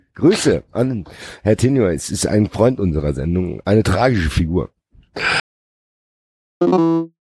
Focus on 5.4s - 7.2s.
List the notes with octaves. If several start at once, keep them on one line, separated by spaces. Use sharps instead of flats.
F3
F2
F#3
E3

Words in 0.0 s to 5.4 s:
Grüße an Herr Tinio. Es ist ein Freund unserer Sendung. Eine tragische Figur.